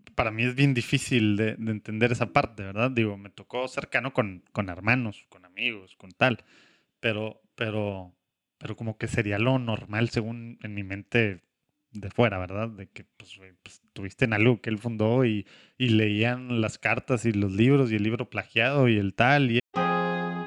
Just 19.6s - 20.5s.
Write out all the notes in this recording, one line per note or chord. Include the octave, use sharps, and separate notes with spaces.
F2 C4 G#4 C5 G5 D#6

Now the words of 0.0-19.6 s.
para mí es bien difícil de, de entender esa parte, ¿verdad? Digo, me tocó cercano con, con hermanos, con amigos, con tal, pero, pero, pero como que sería lo normal según en mi mente de fuera, ¿verdad? De que pues, pues, tuviste en algo que él fundó y, y leían las cartas y los libros y el libro plagiado y el tal y